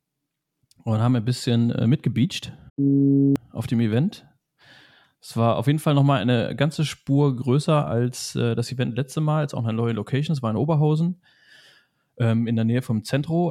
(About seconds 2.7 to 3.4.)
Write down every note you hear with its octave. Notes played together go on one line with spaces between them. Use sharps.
C#3